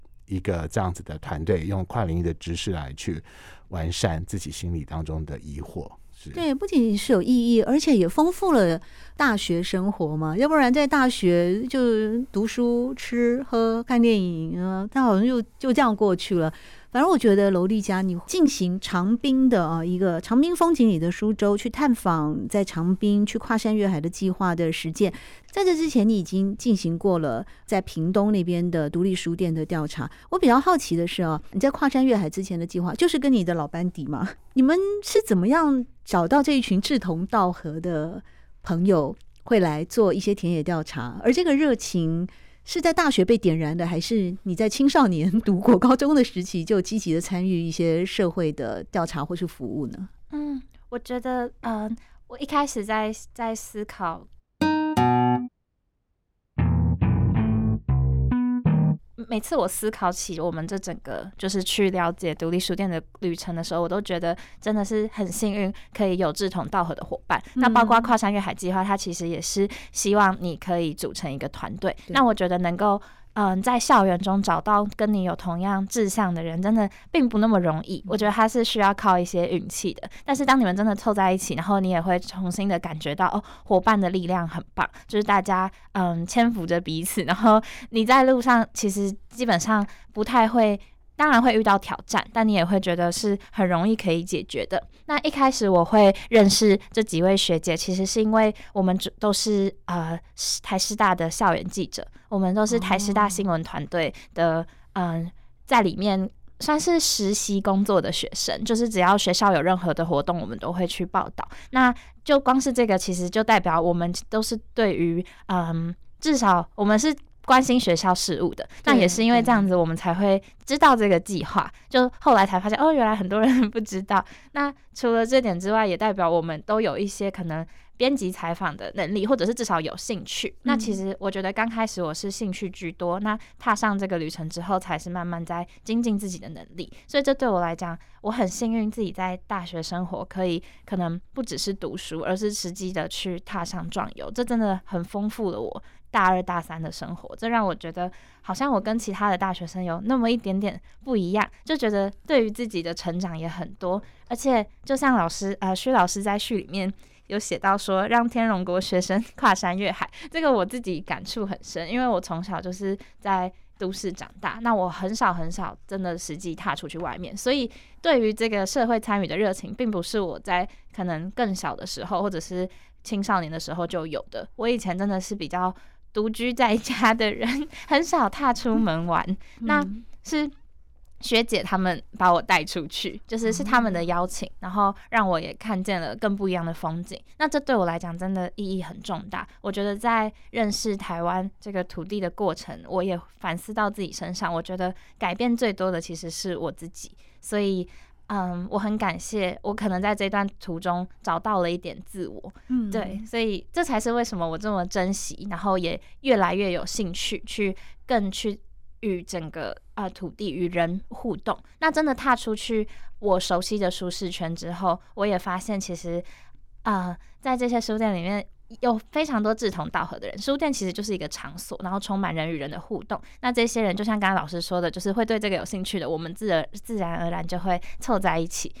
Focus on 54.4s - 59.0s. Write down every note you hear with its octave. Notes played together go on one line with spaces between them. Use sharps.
D#4
B2
E2 A#2
B1 F#2 A#2 E3
G#1 A2 C#3 A3
C2
B3
D#3 G3 A3 A#3